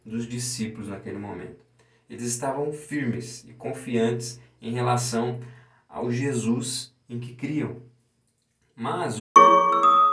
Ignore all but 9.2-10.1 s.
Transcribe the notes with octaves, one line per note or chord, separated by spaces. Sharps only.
E4 G#4 C#5 C#6
E6
D#6